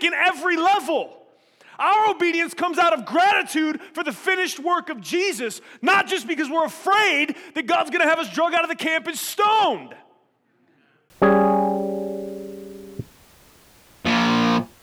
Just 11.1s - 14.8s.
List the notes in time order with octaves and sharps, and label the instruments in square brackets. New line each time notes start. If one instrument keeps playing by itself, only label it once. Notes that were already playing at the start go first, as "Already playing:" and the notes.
[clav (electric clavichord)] G3 C#4 G#4
[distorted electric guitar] A#2 F3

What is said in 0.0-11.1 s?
in every level. Our obedience comes out of gratitude for the finished work of Jesus, not just because we're afraid that God's to have us drug out of the camp and stoned.